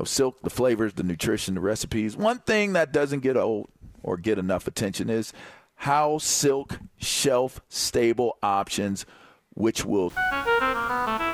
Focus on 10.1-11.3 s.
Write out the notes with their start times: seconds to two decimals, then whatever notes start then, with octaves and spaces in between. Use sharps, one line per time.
10.17 F#5
10.31 C#4
10.46 A#4
10.61 C4
10.75 A#3
10.89 B3
11.07 A3
11.19 E4